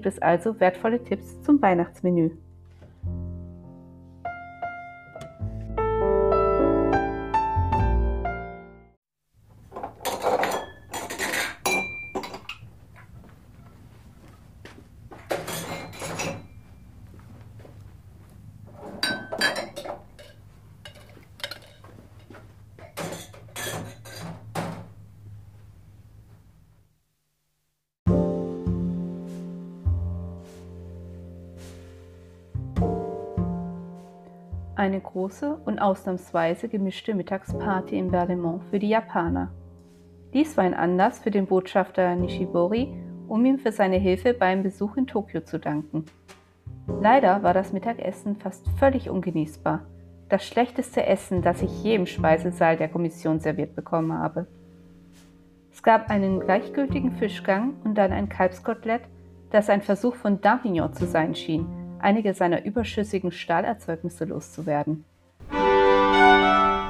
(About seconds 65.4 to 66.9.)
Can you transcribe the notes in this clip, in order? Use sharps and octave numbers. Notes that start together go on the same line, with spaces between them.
G3 D4 B4
B4
F#5
E5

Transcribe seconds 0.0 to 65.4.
es also wertvolle Tipps zum Weihnachtsmenü. Eine große und ausnahmsweise gemischte Mittagsparty in Berlaymont für die Japaner. Dies war ein Anlass für den Botschafter Nishibori, um ihm für seine Hilfe beim Besuch in Tokio zu danken. Leider war das Mittagessen fast völlig ungenießbar. Das schlechteste Essen, das ich je im Speisesaal der Kommission serviert bekommen habe. Es gab einen gleichgültigen Fischgang und dann ein Kalbskotelett, das ein Versuch von Davignon zu sein schien, einige seiner überschüssigen Stahlerzeugnisse loszuwerden.